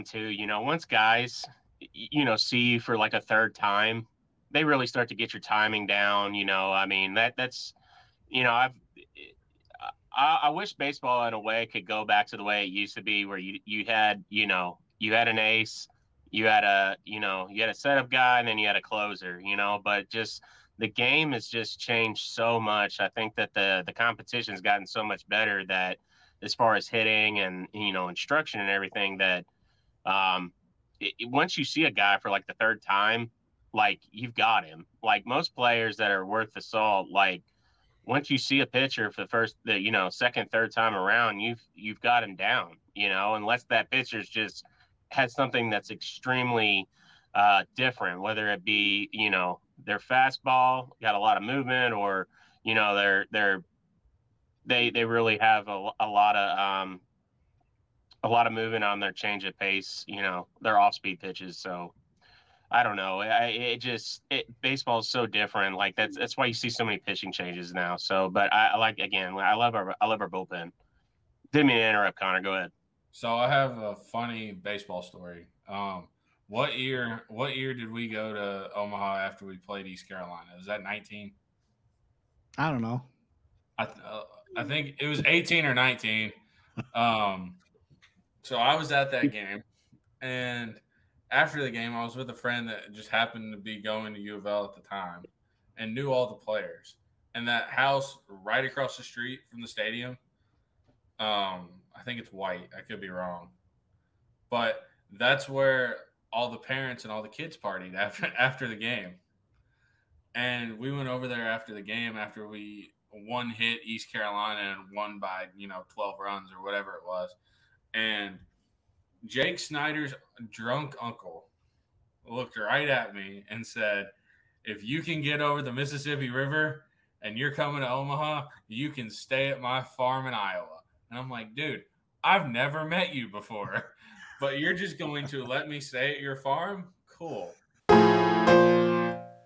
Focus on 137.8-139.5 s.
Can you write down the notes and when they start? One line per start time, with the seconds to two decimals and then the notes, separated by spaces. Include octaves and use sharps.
137.89 A2 F3 G#4
138.47 A#2 F3 C5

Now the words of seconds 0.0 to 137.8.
too. You know, once guys, you know, see you for like a third time, they really start to get your timing down. You know, I mean, that that's, you know, I've I, I, wish baseball in a way could go back to the way it used to be, where you you had you know you had an ace, you had a you know you had a setup guy and then you had a closer you know but just the game has just changed so much. I think that the the competition's gotten so much better that as far as hitting and you know instruction and everything that um it, once you see a guy for like the third time like you've got him. Like most players that are worth the salt like once you see a pitcher for the first the you know second third time around you've you've got him down you know unless that pitcher's just has something that's extremely uh, different, whether it be you know their fastball got a lot of movement, or you know they're they're they they really have a, a lot of um, a lot of movement on their change of pace. You know their off speed pitches. So I don't know. I, it just it baseball is so different. Like that's that's why you see so many pitching changes now. So, but I, like again. I love our I love our bullpen. Didn't mean to interrupt, Connor. Go ahead. So I have a funny baseball story. Um, what year? What year did we go to Omaha after we played East Carolina? Was that nineteen? I don't know. I uh, I think it was eighteen or nineteen. Um, so I was at that game, and after the game, I was with a friend that just happened to be going to U of L at the time, and knew all the players. And that house right across the street from the stadium, um, I think it's white. I could be wrong, but that's where all the parents and all the kids partied after after the game. And we went over there after the game after we one hit East Carolina and won by you know twelve runs or whatever it was, and Jake Snyder's drunk uncle looked right at me and said, "If you can get over the Mississippi River." And you're coming to Omaha, you can stay at my farm in Iowa. And I'm like, dude, I've never met you before, but you're just going to let me stay at your farm? Cool.